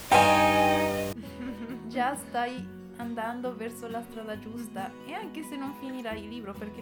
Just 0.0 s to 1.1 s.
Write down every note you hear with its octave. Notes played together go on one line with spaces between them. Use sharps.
G2 D#4 G4 D#5 G5 G#5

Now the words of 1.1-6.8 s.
già stai andando verso la strada giusta e anche se non finirai il libro perché